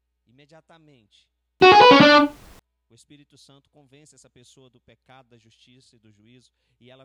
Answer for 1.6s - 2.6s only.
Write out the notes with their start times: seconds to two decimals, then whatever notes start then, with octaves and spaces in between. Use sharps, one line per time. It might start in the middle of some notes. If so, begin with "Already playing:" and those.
1.62 F#4
1.72 G#4
1.81 B4
1.91 C#4
2.01 D4